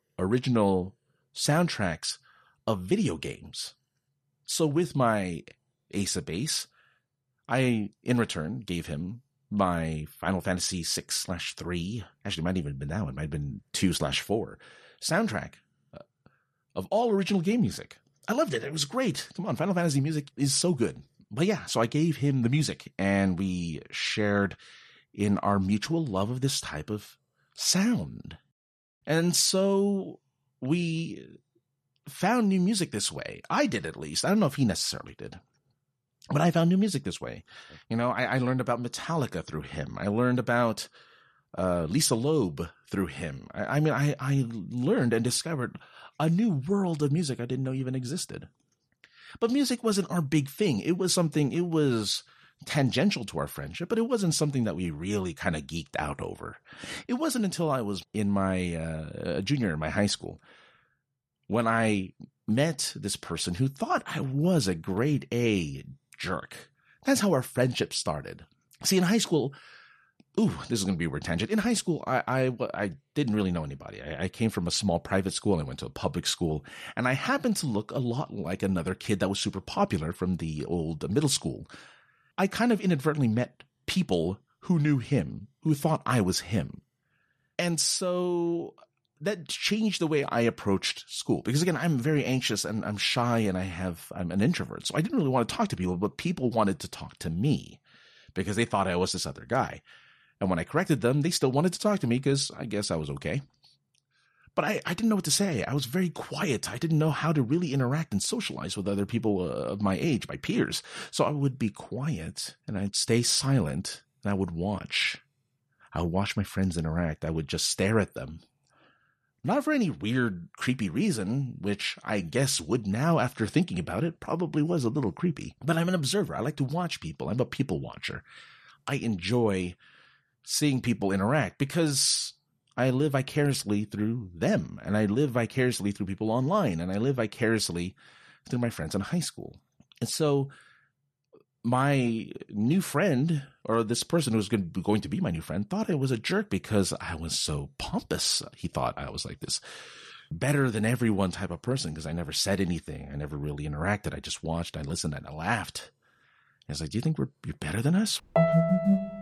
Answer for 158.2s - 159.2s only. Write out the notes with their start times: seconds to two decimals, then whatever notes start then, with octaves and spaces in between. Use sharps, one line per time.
158.36 E3 E5
158.52 E3
158.69 F#3
158.85 G3